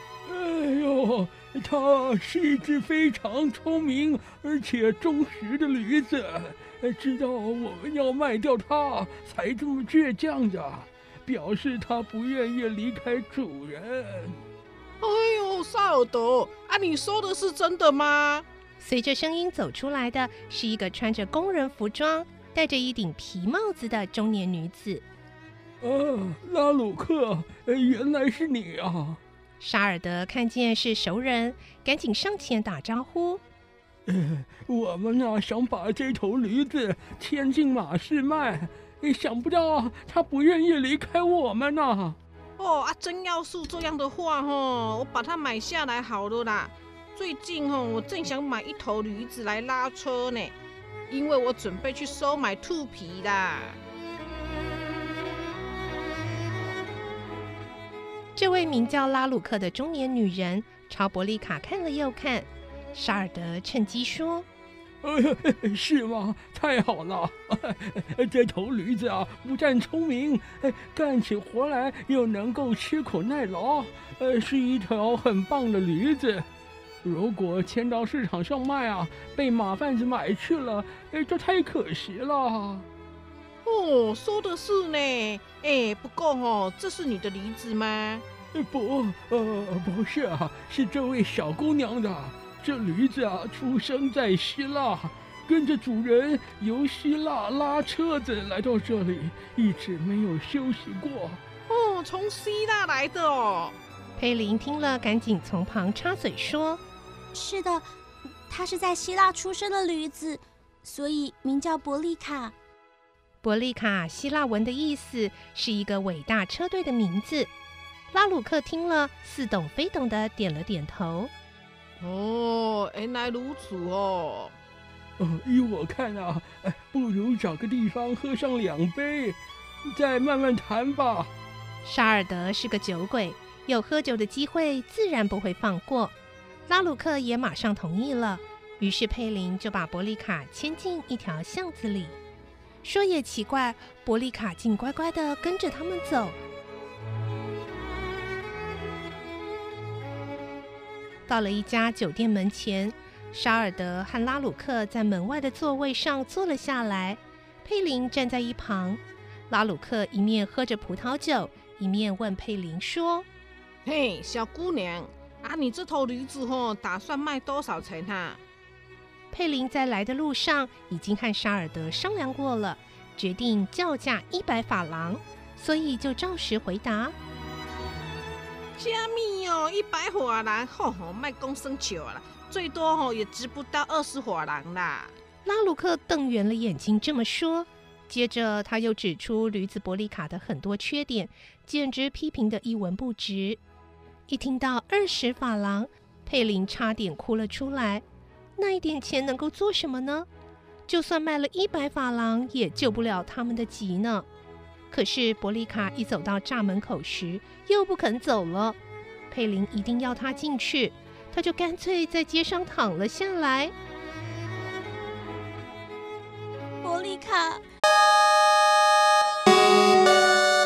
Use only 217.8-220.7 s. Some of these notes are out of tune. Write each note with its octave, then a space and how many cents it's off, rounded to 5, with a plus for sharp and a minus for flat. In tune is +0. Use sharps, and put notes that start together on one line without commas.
D#5 -20 G#5 +0
G#3 +0 F#4 +25
D5 +0 F#5 -10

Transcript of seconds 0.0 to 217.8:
：“哎呦，它是一只非常聪明而且忠实的驴子，知道我们要卖掉它，才这么倔强的。”表示它不愿意离开主人。哎呦，沙尔德啊，你说的是真的吗？随着声音走出来的是一个穿着工人服装、戴着一顶皮帽子的中年女子。啊，拉鲁克，原来是你啊！沙尔德看见是熟人，赶紧上前打招呼。呃，我们呢，想把这头驴子牵进马市卖。想不到他不愿意离开我们呢、啊。哦啊，真要是这样的话，吼，我把它买下来好了啦。最近哈，我正想买一头驴子来拉车呢，因为我准备去收买兔皮啦。这位名叫拉鲁克的中年女人朝伯利卡看了又看，沙尔德趁机说。呃，是吗？太好了！这头驴子啊，不但聪明，干起活来又能够吃苦耐劳，呃，是一条很棒的驴子。如果牵到市场上卖啊，被马贩子买去了，哎，这太可惜了。哦，说的是呢。哎，不过哦，这是你的驴子吗？不，呃，不是啊，是这位小姑娘的。这驴子啊，出生在希腊，跟着主人由希腊拉车子来到这里，一直没有休息过。哦，从希腊来的哦。佩林听了，赶紧从旁插嘴说：“是的，他是在希腊出生的驴子，所以名叫伯利卡。伯利卡，希腊文的意思是一个伟大车队的名字。拉鲁克听了，似懂非懂的点了点头。哦，原来如此哦。哦，依我看啊，不如找个地方喝上两杯，再慢慢谈吧。沙尔德是个酒鬼，有喝酒的机会自然不会放过。拉鲁克也马上同意了，于是佩林就把伯利卡牵进一条巷子里。说也奇怪，伯利卡竟乖乖地跟着他们走。到了一家酒店门前，沙尔德和拉鲁克在门外的座位上坐了下来，佩林站在一旁。拉鲁克一面喝着葡萄酒，一面问佩林说：“嘿，小姑娘，啊，你这头驴子哦，打算卖多少钱啊？”佩林在来的路上已经和沙尔德商量过了，决定叫价一百法郎，所以就照实回答。加密哦，一百法郎，吼吼，卖公升球了，最多吼也值不到二十法郎啦。拉鲁克瞪圆了眼睛这么说，接着他又指出驴子伯利卡的很多缺点，简直批评得一文不值。一听到二十法郎，佩林差点哭了出来。那一点钱能够做什么呢？就算卖了一百法郎，也救不了他们的急呢。可是伯利卡一走到栅门口时，又不肯走了。佩林一定要他进去，他就干脆在街上躺了下来。伯利卡，